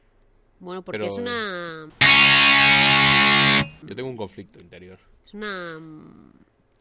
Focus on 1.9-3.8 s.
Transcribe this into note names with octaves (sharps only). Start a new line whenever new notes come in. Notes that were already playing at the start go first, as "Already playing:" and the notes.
C#2 C#4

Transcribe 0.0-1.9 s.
Bueno, porque es una.